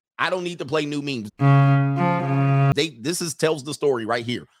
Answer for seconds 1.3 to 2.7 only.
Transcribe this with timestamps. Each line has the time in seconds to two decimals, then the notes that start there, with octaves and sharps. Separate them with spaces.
1.41 C#3
1.97 F3
2.26 C#3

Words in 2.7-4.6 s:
They this is tells the story right here.